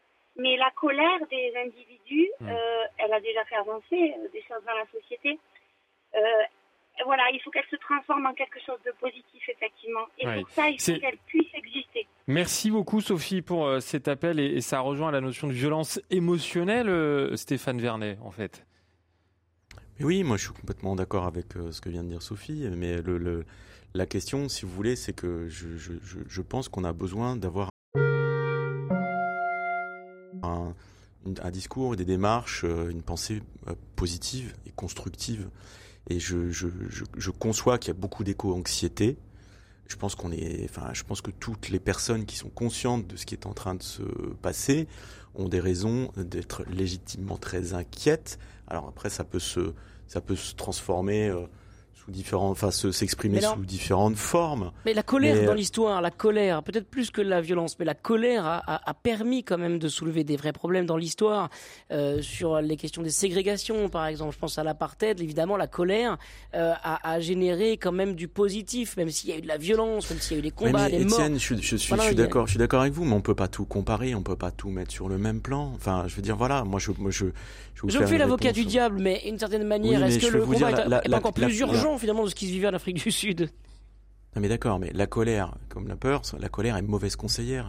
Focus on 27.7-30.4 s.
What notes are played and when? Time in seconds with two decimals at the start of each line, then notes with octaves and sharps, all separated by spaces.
27.95 C#3 G4 A#4
28.90 F#3 F5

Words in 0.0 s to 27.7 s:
mais la colère des individus, mmh. euh, elle a déjà fait avancer euh, des choses dans la société. Euh, voilà, il faut qu'elle se transforme en quelque chose de positif, effectivement. Et pour ça, il faut qu'elle puisse exister. Merci beaucoup, Sophie, pour euh, cet appel. Et, ça rejoint la notion de violence émotionnelle, euh, Stéphane Vernet, en fait. oui, moi, je suis complètement d'accord avec euh, ce que vient de dire Sophie. Mais le, la question, si vous voulez, c'est que je, je, je, pense qu'on a besoin d'avoir